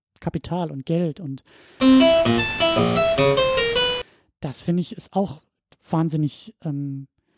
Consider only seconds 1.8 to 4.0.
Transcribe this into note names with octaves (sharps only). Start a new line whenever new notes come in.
C4
E4
A#2
A5
E4
A#1
E5
C#3
C5
A#4
B4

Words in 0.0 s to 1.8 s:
Kapital und Geld. Und